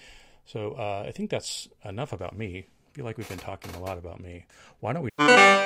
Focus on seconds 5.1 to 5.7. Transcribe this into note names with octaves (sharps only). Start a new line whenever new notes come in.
D3
B3
G3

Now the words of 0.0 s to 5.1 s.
So uh, I think that's enough about me. I feel like we've been talking a lot about me. Why don't we